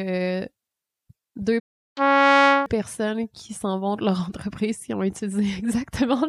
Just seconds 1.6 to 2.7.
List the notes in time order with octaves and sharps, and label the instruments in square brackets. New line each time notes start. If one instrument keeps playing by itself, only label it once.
[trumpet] C#4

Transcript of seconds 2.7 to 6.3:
personnes qui s'en vont de leur entreprise qui ont utilisé exactement